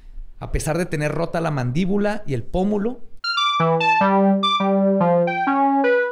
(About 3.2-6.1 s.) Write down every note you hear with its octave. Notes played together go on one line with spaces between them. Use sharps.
F6
D6
E3
A5
G3
D6
G3
F3
G5
C#4
B4